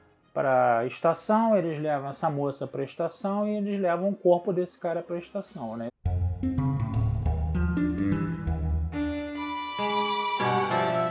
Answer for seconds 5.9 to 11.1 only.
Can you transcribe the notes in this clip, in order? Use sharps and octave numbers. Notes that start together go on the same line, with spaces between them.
F2
C4
C#3
A2
D1
D#2
F3
D4
G2
E3
D#2
D4
B5 D6
G#3
G2 B2 C#4 G4 F#5
F3 D5 E5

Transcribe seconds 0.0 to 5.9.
para a estação, eles levam essa moça para a estação e eles levam o corpo desse cara para a estação, né?